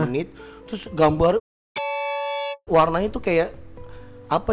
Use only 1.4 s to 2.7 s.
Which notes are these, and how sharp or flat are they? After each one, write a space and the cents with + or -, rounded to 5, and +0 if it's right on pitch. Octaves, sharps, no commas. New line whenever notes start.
C#5 +35 A5 +0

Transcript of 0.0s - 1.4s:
menit. Terus gambar